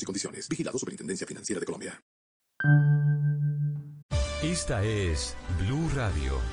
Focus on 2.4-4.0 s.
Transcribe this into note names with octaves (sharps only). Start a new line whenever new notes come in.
D3 G6